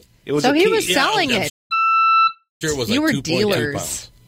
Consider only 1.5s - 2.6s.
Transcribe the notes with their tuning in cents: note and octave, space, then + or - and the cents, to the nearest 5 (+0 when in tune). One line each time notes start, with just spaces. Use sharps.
E6 +15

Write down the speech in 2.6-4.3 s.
sure it was you like were 2.2 dealers.